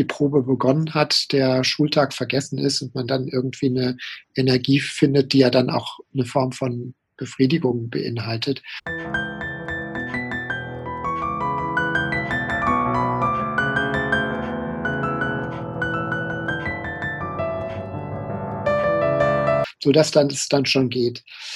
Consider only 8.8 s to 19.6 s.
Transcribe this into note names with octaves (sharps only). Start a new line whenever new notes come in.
E3 A6
C#2
G6
C#2
C#2 A6
E3
A6
C#2
B2 A6
B2 B6
B2 A6
E1 G6
E2
E1 B5
E3 C#6
C#2 D6
C#3 B5
E3 B5
E3 F#6
C#2 G6
B1 B6
B2 A6
B1 A6
D6
B2 C#6
B1
B5
B1
D2 D6
D2
C#3 F#6
C#3 G6
D2 A6
D2 G6
E2
E2
E3
C#3 F#6
E3 E6
E1 F#6
E3
A1
E3
F#6
A1 E6
A1 F#6
E3 F#6
D3 G6
G1 B6
G1 A6
G1 A6
F#2 D6
G1 E5
A1
G2
D3
A1
G2
A1
C#2 D5
E3 D5
C#3 E5
C#2 D5
C#3
E5